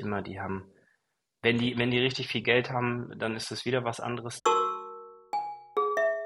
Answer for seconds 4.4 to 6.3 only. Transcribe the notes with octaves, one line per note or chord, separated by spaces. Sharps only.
F#4 A#4 A5 C#6 E6
G#5
G#4
E5